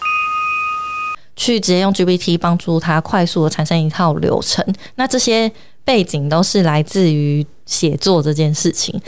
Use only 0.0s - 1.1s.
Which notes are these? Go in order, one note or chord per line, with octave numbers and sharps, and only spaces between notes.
D#6 D#7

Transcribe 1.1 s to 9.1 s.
去直接用 GPT 帮助他快速的产生一套流程。那这些背景都是来自于写作这件事情。